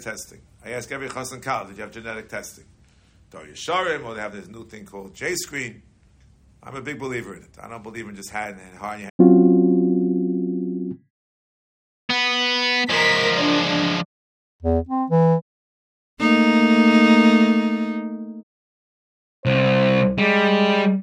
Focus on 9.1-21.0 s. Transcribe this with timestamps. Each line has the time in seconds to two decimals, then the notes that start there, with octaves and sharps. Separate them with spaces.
9.19 F#3 C4 C#4 F4 F#4
12.10 B3
12.90 F3 G#3 A#4 B6
13.39 D4
14.63 E2
14.89 C4
15.10 E3
16.20 A3 A#3 D#4
19.45 C2 C5
20.18 G3 G#3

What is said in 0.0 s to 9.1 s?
testing. I ask every chassan kal, did you have genetic testing? Dor Yeshorim, or they have this new thing called J screen. I'm a big believer in it. I don't believe in just hiding and hiding your